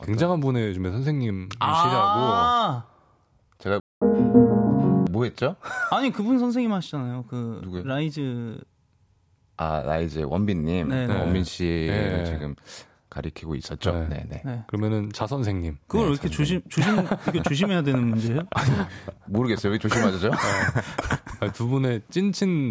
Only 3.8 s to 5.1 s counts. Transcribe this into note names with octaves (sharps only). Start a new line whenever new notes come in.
G#3 A#3
A#2
A#2 A#3
G#3
C#3
F#3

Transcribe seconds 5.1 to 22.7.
뭐 했죠? 아니, 그분 선생님 하시잖아요. 그, 누구요? 라이즈. 아, 라이즈 원빈님. 네, 네. 원빈 씨를 네. 지금 가르치고 있었죠. 네. 네, 네. 네. 그러면은 자 선생님. 그걸 네, 왜 이렇게 조심, 조심, 이렇게 조심해야 되는 문제예요? 모르겠어요. 왜 조심하죠? 아, 두 분의 찐친